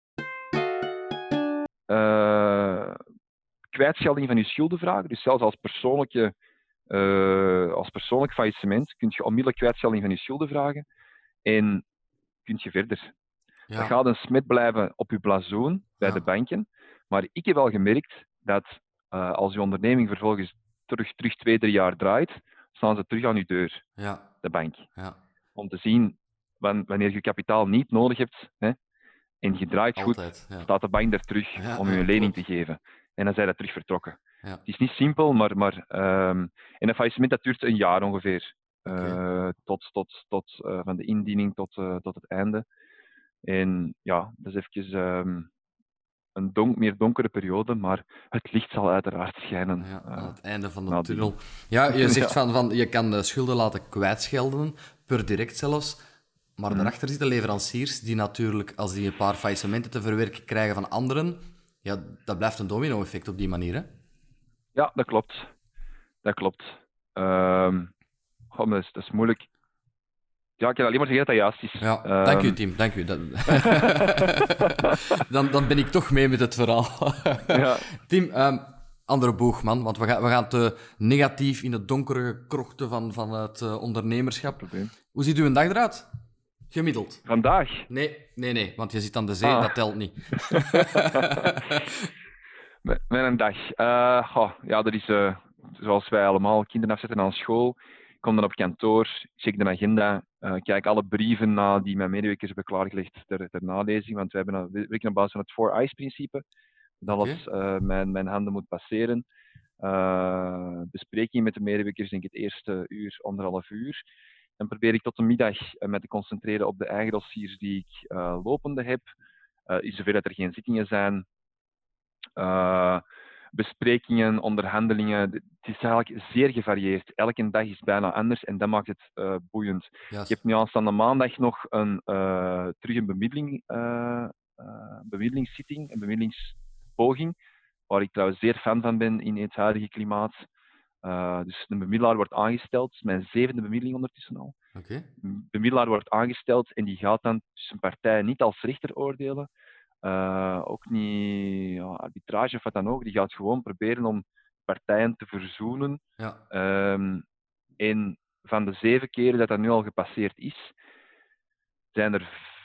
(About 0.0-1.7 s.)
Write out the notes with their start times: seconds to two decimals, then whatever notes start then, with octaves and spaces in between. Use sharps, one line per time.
0.18 C5
0.53 F#4 A4 D#5 F5
0.82 F#5
1.11 G#5
1.31 D4 G#5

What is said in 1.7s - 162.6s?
uh, kwijtschelding van je schulden vragen. Dus zelfs als persoonlijke uh, als persoonlijk faillissement kun je onmiddellijk kwijtschelding van je schulden vragen en kun je verder. Ja. Dat gaat een smet blijven op je blazoen bij ja. de banken. Maar ik heb wel gemerkt dat uh, als je onderneming vervolgens terug, terug twee, drie jaar draait, staan ze terug aan je deur, ja. de bank. Om te zien wanneer je kapitaal niet nodig hebt hè, en je draait Altijd, goed, staat de bank er terug om je een lening te geven. En dan zijn dat terug vertrokken. Ja. Het is niet simpel, maar, maar um, en een faillissement dat duurt een jaar ongeveer. Okay. Uh, tot, tot, tot uh, van de indiening tot, uh, tot het einde. En ja, dat is even um, een donk, meer donkere periode, maar het licht zal uiteraard schijnen. Ja, aan het einde van de tunnel. Ja, je zegt van, van je kan de schulden laten kwijtschelden, per direct zelfs. Maar Mhm. daarachter zitten leveranciers die natuurlijk, als die een paar faillissementen te verwerken krijgen van anderen, ja, dat blijft een domino-effect op die manier, hè? Ja, dat klopt. Dat klopt. Um, goh, dat, is, dat is moeilijk. Ja, ik kan alleen maar zeggen dat dat juist is. Ja, um, dank u, Tim. Dank u. Dan, dan ben ik toch mee met het verhaal. ja. Tim, um, andere boeg, man. Want we gaan, we gaan te negatief in de donkere krochten van, van het uh, ondernemerschap. Probleem. Hoe ziet uw dag eruit? Gemiddeld. Vandaag? Nee, nee, nee. Want je zit aan de zee, Ah. dat telt niet. Met een dag. Uh, oh, ja, dat is uh, zoals wij allemaal kinderen afzetten aan school. Ik kom dan op kantoor, check de agenda, uh, kijk alle brieven na die mijn medewerkers hebben klaargelegd ter, ter nalezing. Want wij hebben, we werken op basis van het Four Eyes-principe. Dat alles okay. mijn, mijn handen moet passeren. Besprekingen met de medewerkers, denk ik het eerste uur, anderhalf uur. Dan probeer ik tot de middag uh, me te concentreren op de eigen dossiers die ik uh, lopende heb. in zover dat er geen zittingen zijn, uh, besprekingen, onderhandelingen. Het is eigenlijk zeer gevarieerd. Elke dag is bijna anders en dat maakt het uh, boeiend. Yes. Ik heb nu aanstaande maandag nog een, uh, terug een bemiddeling, bemiddelingszitting, een bemiddelingspoging, waar ik trouwens zeer fan van ben in het huidige klimaat. Dus een bemiddelaar wordt aangesteld, mijn zevende bemiddeling ondertussen al. Okay. Bemiddelaar wordt aangesteld en die gaat dan tussen partijen niet als rechter oordelen, uh, ook niet ja, arbitrage of wat dan ook. Die gaat gewoon proberen om partijen te verzoenen. Ja. Um, en van de zeven keren dat dat nu al gepasseerd is, zijn er